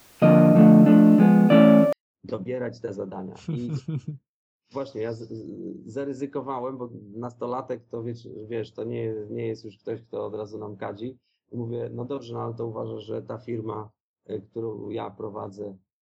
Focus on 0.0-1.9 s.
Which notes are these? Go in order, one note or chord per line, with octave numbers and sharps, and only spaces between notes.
D3 F3 A#3 D4 D#5
D3 F3 A3 D4
F3 A3 D4
F3 G#3 B3
E3 A3 C#4 E4 D5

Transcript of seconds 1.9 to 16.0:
dobierać te zadania. I Właśnie, ja zaryzykowałem, bo nastolatek to wiesz, wiesz, to nie, nie jest już ktoś, kto od razu nam kadzi. I mówię, no dobrze, no ale to uważasz, że ta firma, e, którą ja prowadzę,